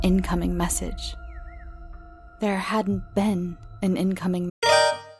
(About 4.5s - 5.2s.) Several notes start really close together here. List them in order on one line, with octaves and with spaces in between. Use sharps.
A#4 D5 D#5 G5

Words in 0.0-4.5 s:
incoming message. There hadn't been an incoming